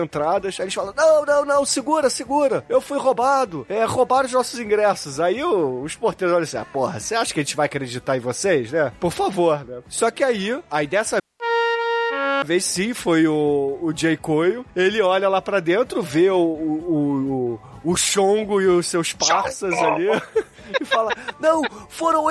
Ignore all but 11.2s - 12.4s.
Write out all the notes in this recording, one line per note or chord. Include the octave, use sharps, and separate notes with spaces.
A#4
A#4
C#4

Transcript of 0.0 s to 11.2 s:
entradas. Aí eles falam: Não, não, não, segura, segura. Eu fui roubado. É, roubaram os nossos ingressos. Aí o- os porteiros olham assim: ah, porra, você acha que a gente vai acreditar em vocês, né? Por favor, né? Só que aí, aí dessa